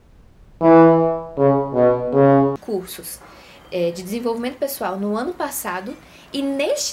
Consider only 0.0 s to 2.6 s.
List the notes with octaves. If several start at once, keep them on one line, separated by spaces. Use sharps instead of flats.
E3
C#3
B2
C#3